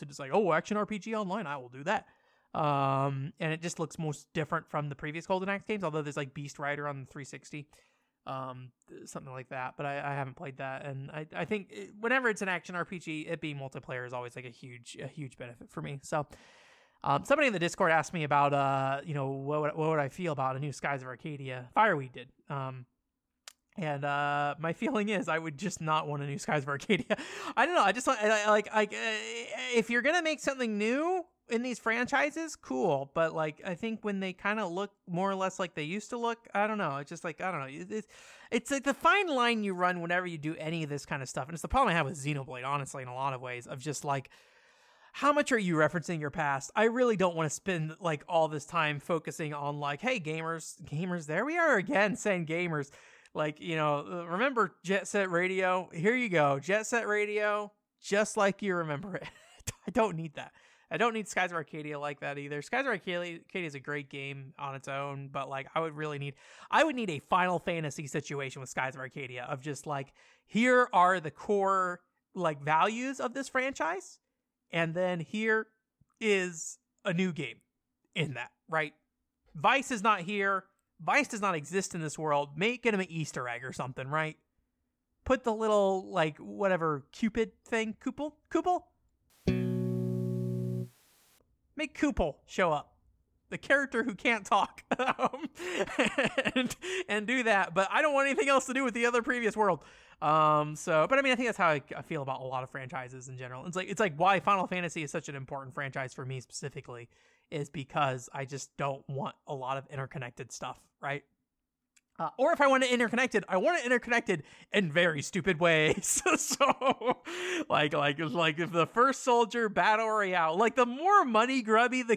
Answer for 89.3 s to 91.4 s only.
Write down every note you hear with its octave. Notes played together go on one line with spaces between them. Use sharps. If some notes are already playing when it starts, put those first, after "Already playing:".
B2 F#3